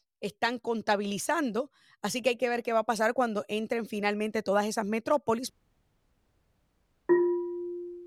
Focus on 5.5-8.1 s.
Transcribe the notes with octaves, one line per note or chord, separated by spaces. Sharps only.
F4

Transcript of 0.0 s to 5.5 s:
están contabilizando. Así que hay que ver qué va a pasar cuando entren finalmente todas esas metrópolis,